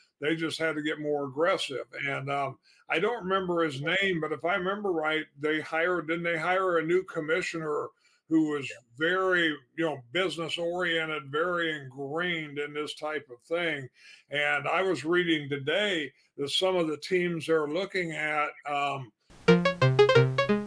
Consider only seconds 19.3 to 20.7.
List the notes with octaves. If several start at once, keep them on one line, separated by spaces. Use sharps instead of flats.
F3 A#4
C#5
C3 C5
G#4
C5
C3 A#4
C#5
G#3